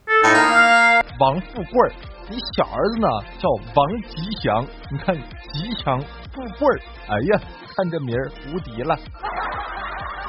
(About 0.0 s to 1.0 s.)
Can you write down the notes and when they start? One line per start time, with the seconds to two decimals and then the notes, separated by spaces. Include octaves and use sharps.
0.08 A4
0.23 A2 D#4
0.35 A#3
0.49 F5